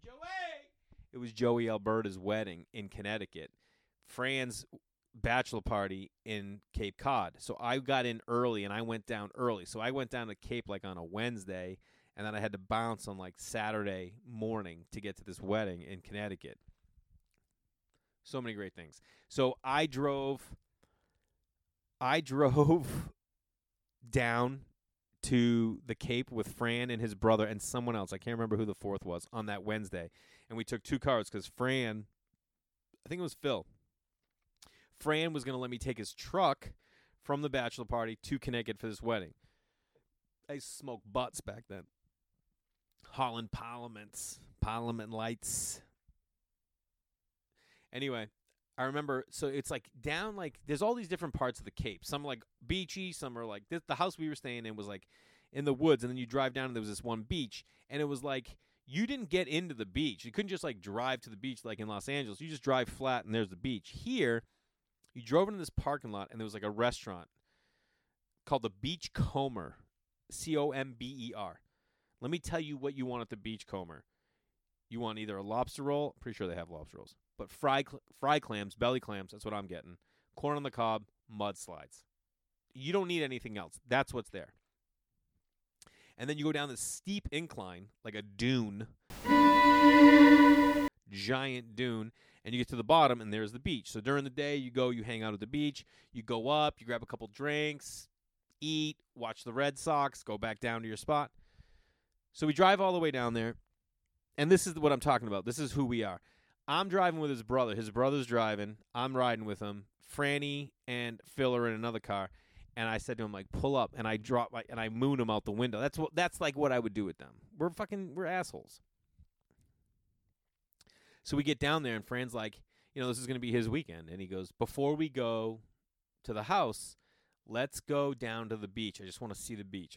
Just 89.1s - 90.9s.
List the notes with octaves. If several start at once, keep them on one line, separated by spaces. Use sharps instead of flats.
D4 B4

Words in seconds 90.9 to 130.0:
giant dune, and you get to the bottom, and there's the beach. So during the day, you go, you hang out at the beach, you go up, you grab a couple drinks, eat, watch the Red Sox, go back down to your spot. So we drive all the way down there, and this is what I'm talking about. This is who we are. I'm driving with his brother. His brother's driving. I'm riding with him. Franny and Phil are in another car. And I said to him, like, pull up. And I drop my, and I moon him out the window. That's what, that's like what I would do with them. We're fucking, we're assholes. So we get down there and Fran's like, you know, this is to be his weekend. And he goes, before we go to the house, let's go down to the beach. I just want to see the beach.